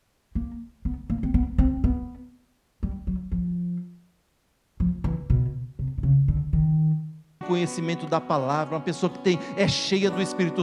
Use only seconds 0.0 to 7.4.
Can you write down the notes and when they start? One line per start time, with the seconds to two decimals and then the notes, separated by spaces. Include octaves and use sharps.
0.35 A#3
0.85 B3
1.10 A#3
1.23 C4
1.34 B3
1.58 C4
1.84 B3
2.83 G3
3.07 F#3
3.32 F3
4.80 F3
5.04 E3
5.30 B2
5.79 C3
5.98 C3
6.03 C#3
6.28 D3
6.53 D#3